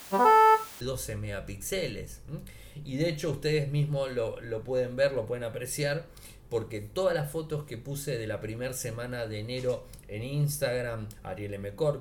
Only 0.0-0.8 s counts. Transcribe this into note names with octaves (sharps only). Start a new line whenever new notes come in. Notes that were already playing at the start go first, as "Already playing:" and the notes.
G3
B3
A4